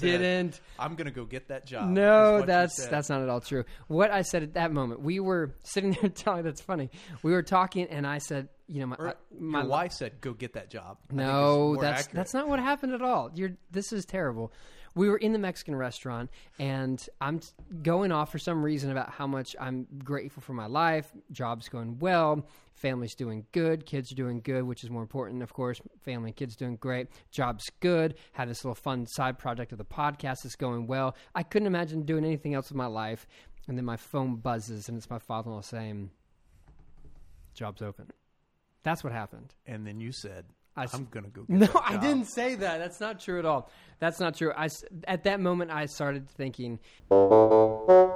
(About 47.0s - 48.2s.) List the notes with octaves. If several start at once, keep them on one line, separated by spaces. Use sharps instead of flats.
G2
A2
A2
F#3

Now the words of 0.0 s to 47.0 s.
didn't. I'm going to go get that job. No, that's that's not at all true. What I said at that moment, we were sitting there talking. That's funny. We were talking, and I said, "You know, my, Or my wife said, "Go get that job." No, that's accurate. that's not what happened at all. You're this is terrible. We were in the Mexican restaurant, and I'm going off for some reason about how much I'm grateful for my life. Job's going well, family's doing good, kids are doing good, which is more important, of course. Family and kids doing great, job's good. Have this little fun side project of the podcast that's going well. I couldn't imagine doing anything else with my life. And then my phone buzzes, and it's my father-in-law saying, "Job's open." That's what happened. And then you said, I s- "I'm going to go." Get No, I didn't say that. That's not true at all. That's not true. I at that moment I started thinking